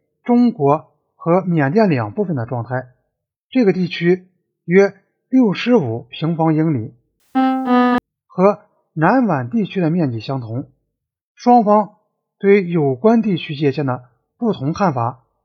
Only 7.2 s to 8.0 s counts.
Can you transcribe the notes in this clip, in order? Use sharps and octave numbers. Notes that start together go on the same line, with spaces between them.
C4
B3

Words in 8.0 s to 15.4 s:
和。南宛地区的面积相同，双方对有关地区界限的不同看法